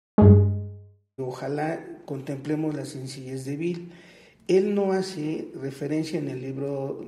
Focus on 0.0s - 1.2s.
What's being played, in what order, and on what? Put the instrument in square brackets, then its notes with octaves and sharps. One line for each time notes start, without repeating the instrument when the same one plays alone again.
[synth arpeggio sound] G2 G#3